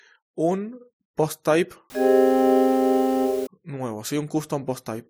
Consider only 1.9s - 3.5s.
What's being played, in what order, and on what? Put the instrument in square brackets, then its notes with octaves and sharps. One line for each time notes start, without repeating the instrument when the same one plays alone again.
[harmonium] C4 [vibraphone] G4 G#4 D#5